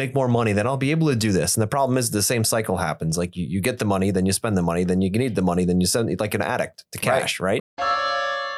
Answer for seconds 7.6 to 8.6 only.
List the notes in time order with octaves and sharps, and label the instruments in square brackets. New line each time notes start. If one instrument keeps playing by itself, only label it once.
[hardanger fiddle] C#5 D5 [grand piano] F5 E6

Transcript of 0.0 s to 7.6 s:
make more money, then I'll be able to do this. And the problem is the same cycle happens. Like you, you get the money, then you spend the money, then you need the money, then you send like an addict to cash, right?